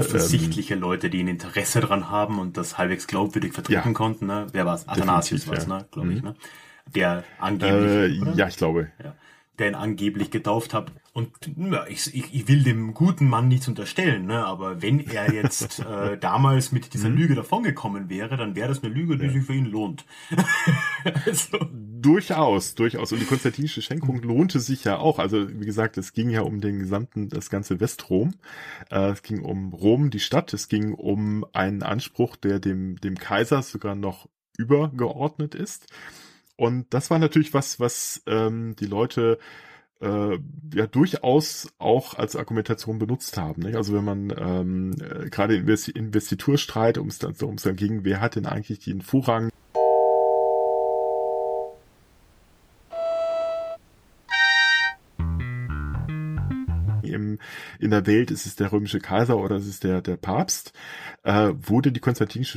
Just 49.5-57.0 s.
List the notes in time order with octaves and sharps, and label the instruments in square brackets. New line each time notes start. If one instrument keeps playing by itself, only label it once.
[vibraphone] G4 A#4 D#5 F5 F#5 A5
[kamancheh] E5
[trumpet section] G5 A#5
[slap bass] E2
B2
D2
D#1
D#3
F#1
C4
E2
G#2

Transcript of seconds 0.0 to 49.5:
offensichtliche ähm, Leute, die ein Interesse dran haben und das halbwegs glaubwürdig vertreten ja, konnten. Ne? Wer war es? Athanasius war es, ja. ne? glaube ich. Mhm. Ne? Der angeblich. Äh, ja, ich glaube. Ja der ihn angeblich getauft hat. Und ja, ich, ich, ich will dem guten Mann nichts unterstellen, ne? aber wenn er jetzt äh, damals mit dieser mhm. Lüge davongekommen wäre, dann wäre das eine Lüge, die ja. sich für ihn lohnt. also. Durchaus, durchaus. Und die konstantinische Schenkung lohnte sich ja auch. Also wie gesagt, es ging ja um den gesamten, das ganze Westrom. Äh, es ging um Rom, die Stadt. Es ging um einen Anspruch, der dem, dem Kaiser sogar noch übergeordnet ist. Und das war natürlich was, was ähm, die Leute äh, ja durchaus auch als Argumentation benutzt haben. Nicht? Also wenn man ähm, äh, gerade Investi Investiturstreit, um es dann, um es dann ging, wer hat denn eigentlich den Vorrang